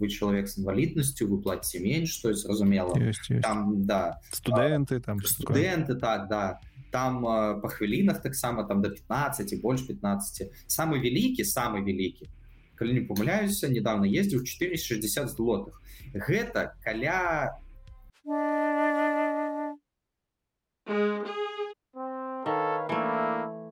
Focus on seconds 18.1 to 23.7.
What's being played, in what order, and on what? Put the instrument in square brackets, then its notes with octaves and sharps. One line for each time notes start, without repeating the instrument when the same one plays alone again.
[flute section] D4 D#5
[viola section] G#3
G#4
[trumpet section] C4
[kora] D#3 [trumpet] A4 [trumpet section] B4 C#5 F5
[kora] E3 A3 [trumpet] A#3 [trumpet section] D4 E4 A4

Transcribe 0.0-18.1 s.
вы чалавек с інваліднасцю вы платите менш что зразумела там да. Студэнты там студэнты так да. Там э, по хвілінах таксама там до 15 і больш 15 самый вялікі самый вялікі калі не памыляюся недавно ездзіў 460 злотых гэта каля